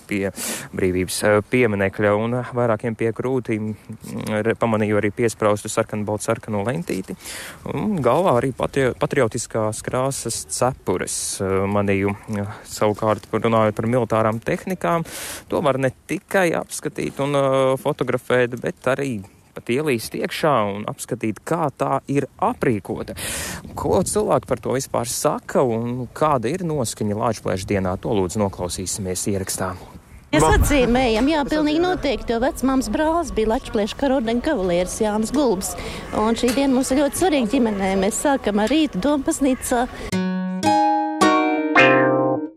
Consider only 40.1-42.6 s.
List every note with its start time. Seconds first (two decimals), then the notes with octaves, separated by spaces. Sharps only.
40.12 F#3
40.63 D#4 G#5
41.21 D4 D#4 F#4 A#4
41.75 C3 C4 F4